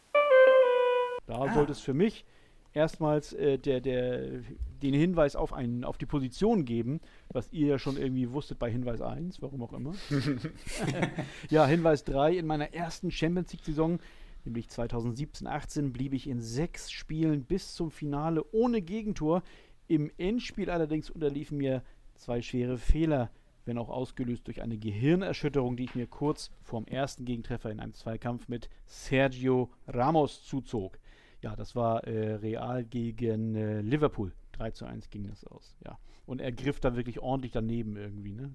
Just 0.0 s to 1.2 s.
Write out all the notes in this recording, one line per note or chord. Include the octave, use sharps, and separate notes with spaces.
D5
C5
C5
B4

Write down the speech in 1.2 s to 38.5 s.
Da ah. sollte es für mich erstmals äh, der, der, den Hinweis auf, einen, auf die Position geben, was ihr ja schon irgendwie wusstet bei Hinweis 1, warum auch immer. ja, Hinweis 3, in meiner ersten Champions League-Saison, nämlich 2017-18, blieb ich in sechs Spielen bis zum Finale ohne Gegentor. Im Endspiel allerdings unterliefen mir zwei schwere Fehler, wenn auch ausgelöst durch eine Gehirnerschütterung, die ich mir kurz vorm ersten Gegentreffer in einem Zweikampf mit Sergio Ramos zuzog. Ja, das war äh, Real gegen äh, Liverpool. 3 zu 1 ging das aus, ja. Und er griff da wirklich ordentlich daneben irgendwie, ne?